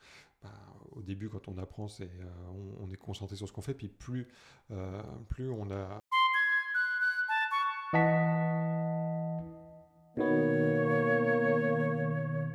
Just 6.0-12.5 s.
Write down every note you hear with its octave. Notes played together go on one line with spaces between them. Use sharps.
C6
G#6
F#6
F#6
A5
C#6
E3 D#5 F#5 A5 B6
B2 D#3 A#3 B3 C#5